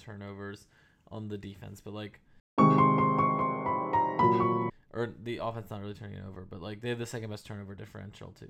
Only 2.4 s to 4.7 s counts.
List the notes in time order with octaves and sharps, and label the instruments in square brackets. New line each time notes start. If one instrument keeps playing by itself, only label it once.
[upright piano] C3 D#3 G#3 C#6
C6
C6
C#6
C6
B5
A#5
A#2 F#3 A#3 B5
C#6